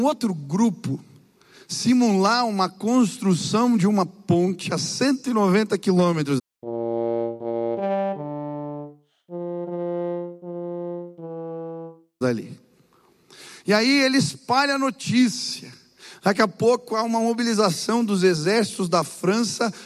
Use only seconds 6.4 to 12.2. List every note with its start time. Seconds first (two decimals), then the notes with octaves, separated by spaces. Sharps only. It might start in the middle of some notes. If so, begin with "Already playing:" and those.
6.64 A#2
7.40 A#2
7.77 G3
8.16 D3
9.30 F3
9.67 F3
10.43 F3
11.19 E3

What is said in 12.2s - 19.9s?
dali. E aí ele espalha a notícia. Daqui a pouco há uma mobilização dos exércitos da França